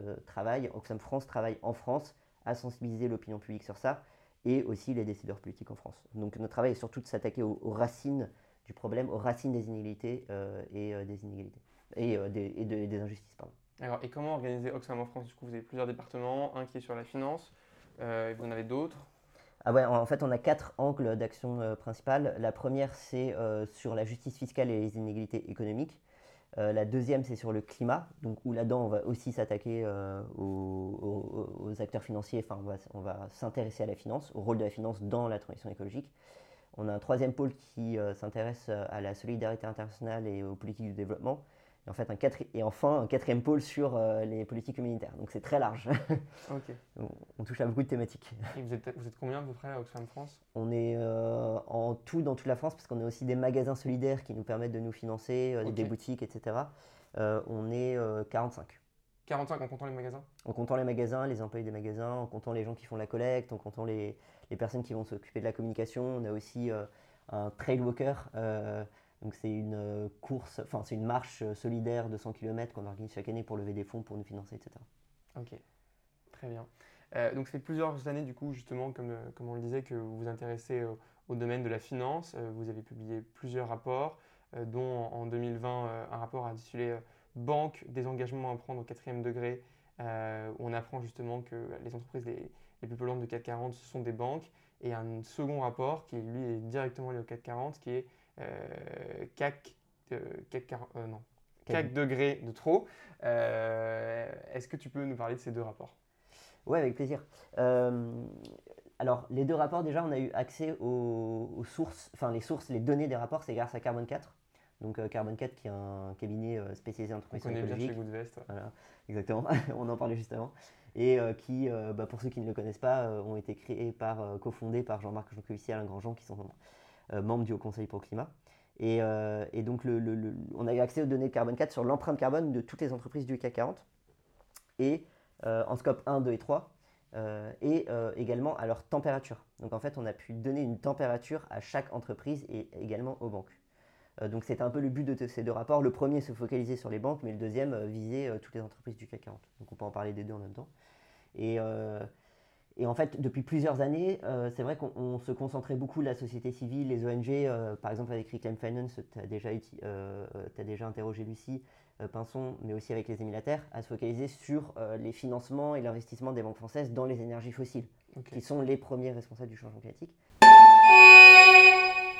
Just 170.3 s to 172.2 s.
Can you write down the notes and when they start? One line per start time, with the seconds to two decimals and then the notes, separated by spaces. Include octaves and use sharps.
170.42 A5
170.87 F#4 D#7